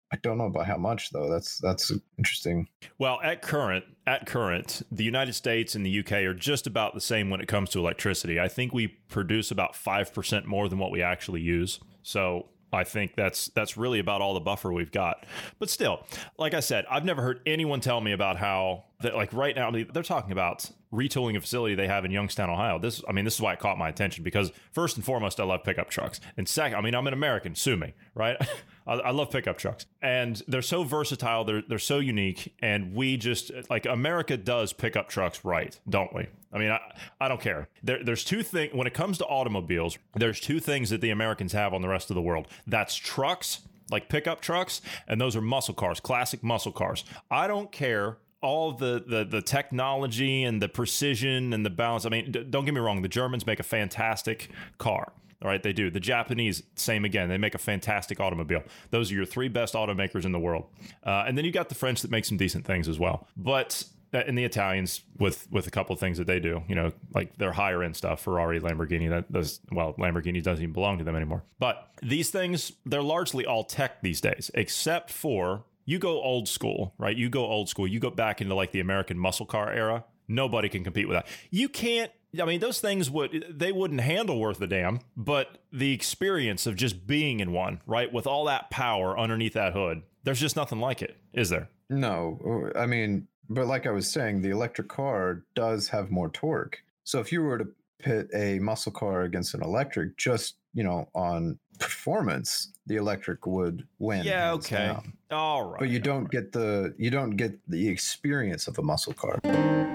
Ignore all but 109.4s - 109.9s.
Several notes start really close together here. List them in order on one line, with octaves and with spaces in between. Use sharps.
D4 C4 D#3